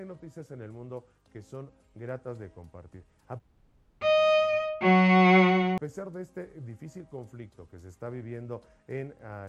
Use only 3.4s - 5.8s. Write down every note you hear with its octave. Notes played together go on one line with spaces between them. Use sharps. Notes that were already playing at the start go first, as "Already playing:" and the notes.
D#5
F#3 F#4